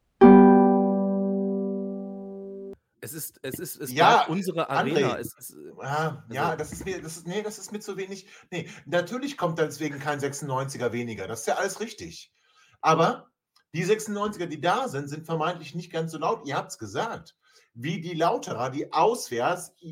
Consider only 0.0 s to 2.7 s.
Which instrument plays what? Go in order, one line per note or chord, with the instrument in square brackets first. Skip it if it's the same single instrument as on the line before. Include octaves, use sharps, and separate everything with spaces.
[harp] G3 B3 G4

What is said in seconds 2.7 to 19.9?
Es ist, es ist, es Ja, bleibt unsere André. Arena. Es ist, äh, Ja, ja, Also- das ist mir, das ist, nee, das ist mir zu wenig. Nee, natürlich kommt deswegen kein 96er weniger. Das ist ja alles richtig. Aber die 96er, die da sind, sind vermeintlich nicht ganz so laut. Ihr habt es gesagt. Wie die Lauterer, die auswärts